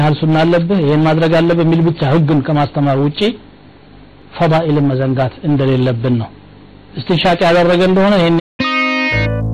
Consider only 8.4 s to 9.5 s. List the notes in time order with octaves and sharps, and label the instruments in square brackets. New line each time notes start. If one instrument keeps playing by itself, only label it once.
[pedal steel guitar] C4 D#6 [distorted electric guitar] D#4
[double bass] A1 [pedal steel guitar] B4 D5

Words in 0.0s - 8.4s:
ያህል ሱና አለብህ ይህን ማድረግ አለብህ የሚል ብቻ ህግን ከማስተማር ውጪ ፈዳኢልን መዘንጋት እንደሌለብን ነው። እስትንሻቅ ያደረገ እንደሆነ ይህን